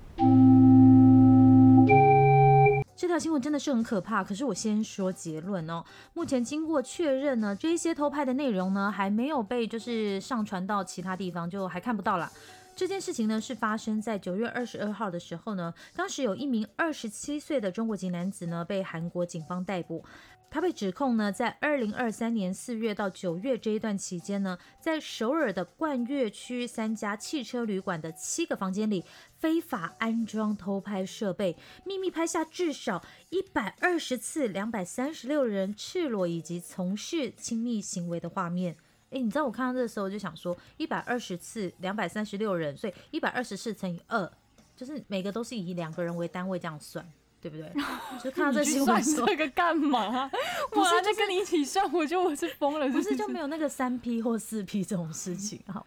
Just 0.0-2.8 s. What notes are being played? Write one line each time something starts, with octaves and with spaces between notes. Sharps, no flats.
A2 C4
C#3 G5